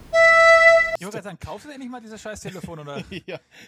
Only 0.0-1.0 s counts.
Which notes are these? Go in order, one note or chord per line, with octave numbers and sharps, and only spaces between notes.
E5